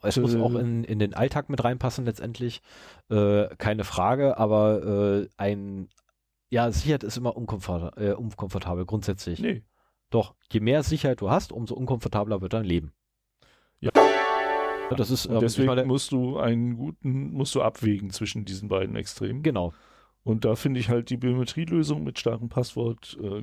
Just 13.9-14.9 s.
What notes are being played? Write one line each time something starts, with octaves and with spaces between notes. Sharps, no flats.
D4 F#4 G4 A4 C#5 E5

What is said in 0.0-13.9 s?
es muss äh, auch in, in den Alltag mit reinpassen letztendlich. Äh, keine Frage, aber äh, ein ja, Sicherheit ist immer unkomfortabel, äh, unkomfortabel grundsätzlich. Nee. Doch, je mehr Sicherheit du hast, umso unkomfortabler wird dein Leben. Ja,